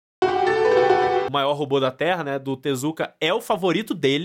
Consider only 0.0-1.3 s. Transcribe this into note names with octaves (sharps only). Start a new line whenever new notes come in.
F#4
G4
A4
B4
G4
F#4
F#4
G4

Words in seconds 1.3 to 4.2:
maior robô da Terra, né, do Tezuka, é o favorito dele,